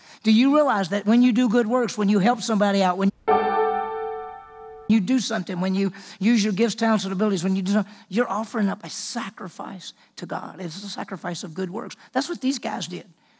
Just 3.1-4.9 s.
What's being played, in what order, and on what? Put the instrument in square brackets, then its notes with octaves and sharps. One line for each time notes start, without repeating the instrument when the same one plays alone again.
[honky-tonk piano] A4 F#5 G5 D6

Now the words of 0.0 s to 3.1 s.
Do you realize that when you do good works, when you help somebody out, when